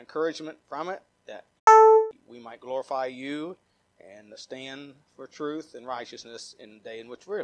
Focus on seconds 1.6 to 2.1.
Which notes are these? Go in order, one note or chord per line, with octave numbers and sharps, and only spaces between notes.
A4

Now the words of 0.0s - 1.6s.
encouragement from it, that